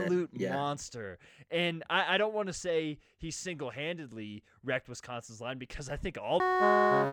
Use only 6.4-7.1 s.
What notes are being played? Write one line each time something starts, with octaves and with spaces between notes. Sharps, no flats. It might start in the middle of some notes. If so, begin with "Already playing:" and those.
Already playing: F#4
G#3
C#3